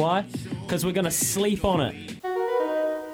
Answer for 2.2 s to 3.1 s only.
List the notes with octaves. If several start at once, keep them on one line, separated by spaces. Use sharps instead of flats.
F#4
A#4
B4
D#4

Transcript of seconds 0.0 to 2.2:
why? Because we're going to sleep on it